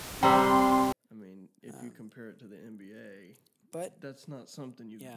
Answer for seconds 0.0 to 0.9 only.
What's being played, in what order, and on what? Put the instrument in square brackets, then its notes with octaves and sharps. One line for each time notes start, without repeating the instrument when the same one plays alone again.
[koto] C3 G3 [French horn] C4 [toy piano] G5 A#5 E6 [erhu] C6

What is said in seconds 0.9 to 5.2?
I mean, if you compare it to the NBA, But that's not something you Yeah.